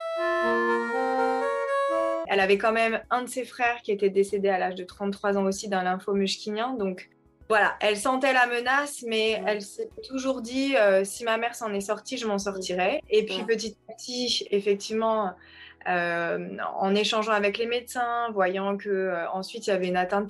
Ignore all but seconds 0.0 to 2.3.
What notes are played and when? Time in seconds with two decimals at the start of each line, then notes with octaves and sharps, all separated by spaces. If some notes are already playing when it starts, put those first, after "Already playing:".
Already playing: E5
0.18 F4
0.43 A#3
0.68 A#4
0.93 C4
1.17 A#4
1.41 C#5
1.66 C#5
1.90 E4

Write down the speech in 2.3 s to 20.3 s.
elle avait quand même un de ses frères qui était décédé à l'âge de 33 ans aussi d'un lymphome donc voilà, elle sentait la menace, mais elle s'est toujours dit euh, si ma mère s'en est sortie, je m'en sortirai. Et puis petit à petit, effectivement, euh, en échangeant avec les médecins, voyant que euh, ensuite il y avait une atteinte